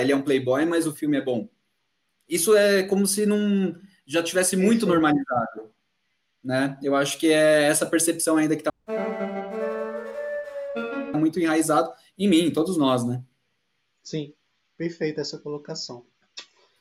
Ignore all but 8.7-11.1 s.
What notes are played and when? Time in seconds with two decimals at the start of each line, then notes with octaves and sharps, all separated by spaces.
8.88 A3 E5
8.97 G3
9.04 A3
9.19 G3
9.35 G3
9.51 A3 E5
9.59 D5
9.68 C#5
9.76 D5
9.94 A#4
10.04 C#5
10.13 D5
10.45 C#5
10.76 A#3 A#4
10.92 C#4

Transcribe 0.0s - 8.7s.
ele é um playboy, mas o filme é bom. Isso é como se não já tivesse muito normalizado né? Eu acho que é essa percepção ainda que está